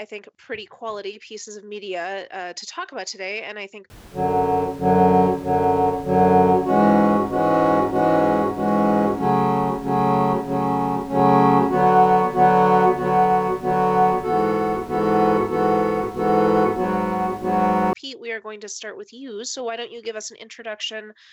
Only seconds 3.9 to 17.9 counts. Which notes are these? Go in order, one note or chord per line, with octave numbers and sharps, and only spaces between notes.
F#2 D3 F#3
F#2 D3 F#3
F#2 D3 F#3
F#2 D3 F#3
G#2 E3 G#3 C#4 F#4
G#2 E3 G#3 C#4 F#4
G#2 E3 G#3 C#4 F#4
G#2 E3 G#3 C#4 F#4
C#3 F#3 A3 C#4
C#3 F#3 A3 C#4
C#3 F#3 A3 C#4
C#3 F#3 A3 C#4
D3 F#3 B3 F#4
D3 F#3 B3 F#4
D3 F#3 B3 F#4
D3 F#3 B3 F#4
G#2 E3 B3 F#4 A4
G#2 E3 B3 F#4 A4
G#2 E3 B3 F#4 A4
G#2 E3 B3 F#4 A4
G#2 F#3 B3 F#4
G#2 F#3 B3 F#4